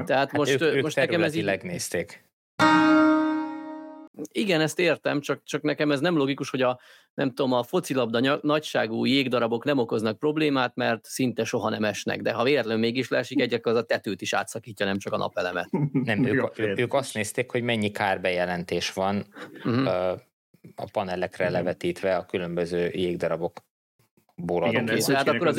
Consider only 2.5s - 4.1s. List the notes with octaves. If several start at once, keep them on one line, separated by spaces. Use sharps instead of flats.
C#4 D#4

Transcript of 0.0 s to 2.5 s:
Tehát hát most, ők, most nekem ez így... nézték.